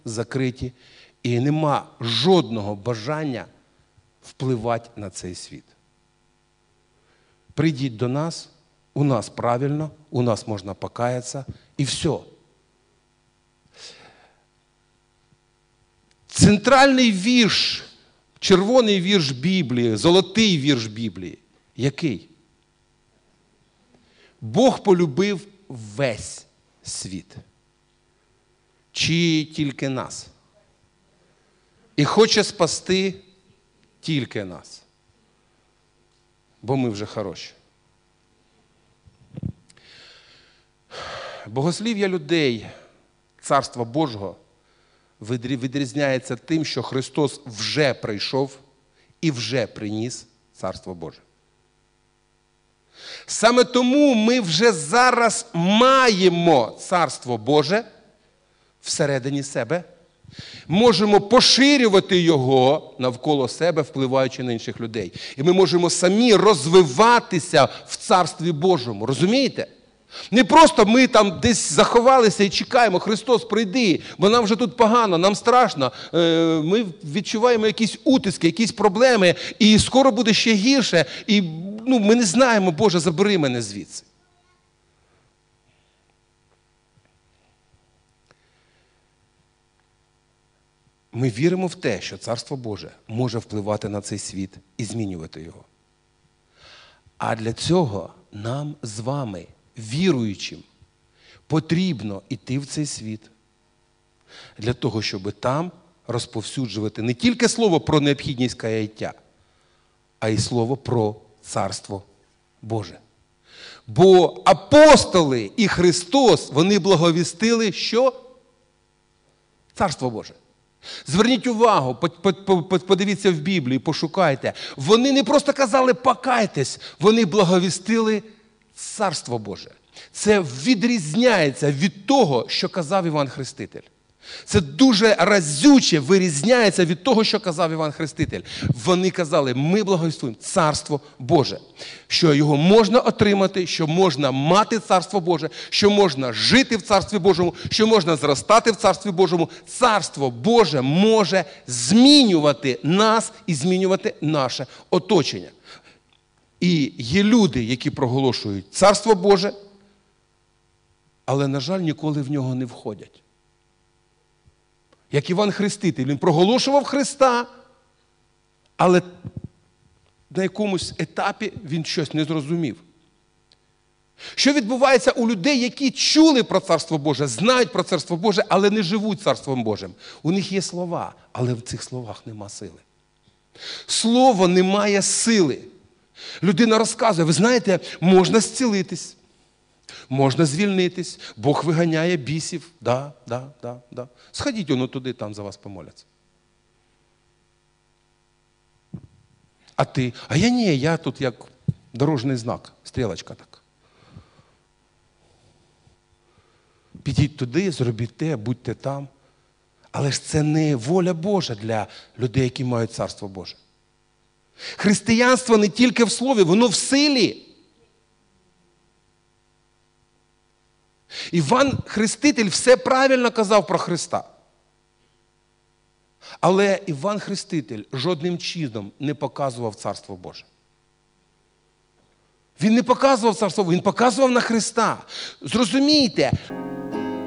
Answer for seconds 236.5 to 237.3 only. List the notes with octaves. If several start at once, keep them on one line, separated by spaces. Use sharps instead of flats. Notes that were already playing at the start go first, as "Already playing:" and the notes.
Already playing: C#3 F#3 C4 D#4 G#4
G#2 F#3 C4 E4 G#4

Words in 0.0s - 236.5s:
закриті, і нема жодного бажання впливати на цей світ. Прийдіть до нас, у нас правильно, у нас можна покаятися і все. Центральний вірш, червоний вірш Біблії, золотий вірш Біблії. Який? Бог полюбив весь світ. Чи тільки нас? І хоче спасти тільки нас. бо ми вже хороші. Богослів'я людей Царства Божого відрізняється тим, що Христос вже прийшов і вже приніс Царство Боже. Саме тому ми вже зараз маємо Царство Боже всередині себе, можемо поширювати його навколо себе, впливаючи на інших людей. І ми можемо самі розвиватися в Царстві Божому. Розумієте? Не просто ми там десь заховалися і чекаємо, Христос прийди, бо нам вже тут погано, нам страшно. Е, ми відчуваємо якісь утиски, якісь проблеми, і скоро буде ще гірше. І ну, ми не знаємо, Боже, забери мене звідси. Ми віримо в те, що Царство Боже може впливати на цей світ і змінювати його. А для цього нам з вами віруючим, потрібно йти в цей світ для того, щоб там розповсюджувати не тільки слово про необхідність каяття, а й слово про Царство Боже. Бо апостоли і Христос, вони благовістили, що? Царство Боже. Зверніть увагу, подивіться в Біблії, пошукайте. Вони не просто казали покайтесь, вони благовістили Царство Боже. Це відрізняється від того, що казав Іван Хреститель. Це дуже разюче вирізняється від того, що казав Іван Хреститель. Вони казали, ми благовістуємо Царство Боже, що його можна отримати, що можна мати Царство Боже, що можна жити в Царстві Божому, що можна зростати в Царстві Божому. Царство Боже може змінювати нас і змінювати наше оточення. І є люди, які проголошують Царство Боже, але, на жаль, ніколи в нього не входять. Як Іван Хреститель, він проголошував Христа, але на якомусь етапі він щось не зрозумів. Що відбувається у людей, які чули про Царство Боже, знають про Царство Боже, але не живуть Царством Божим. У них є слова, але в цих словах нема сили. Слово не має сили. Людина розказує, ви знаєте, можна зцілитись, можна звільнитись, Бог виганяє бісів. Да, да, да, да. Сходіть воно туди, там за вас помоляться. А ти, а я ні, я тут як дорожній знак, стрілочка така. Підіть туди, зробіть те, будьте там. Але ж це не воля Божа для людей, які мають царство Боже. Християнство не тільки в слові, воно в силі. Іван Хреститель все правильно казав про Христа. Але Іван Хреститель жодним чином не показував Царство Боже. Він не показував царство, він показував на Христа. Зрозумійте,